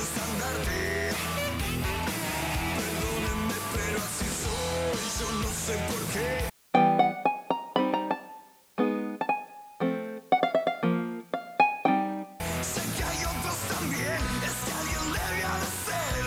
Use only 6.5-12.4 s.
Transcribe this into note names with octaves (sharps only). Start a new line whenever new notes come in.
E3 G3 B3 D4 G5
F#5
G#5
A#5
G3 C4 D#4 B5
A#5
A5
G#3 B3 D#4
A5
G#5
F3 A3 C4
F#5
F5
E5
F5
F3 A#3
F5
G#5
G3 C4 D#4 G5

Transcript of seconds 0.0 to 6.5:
estandarte? Perdónenme, pero así soy. Yo no sé por qué.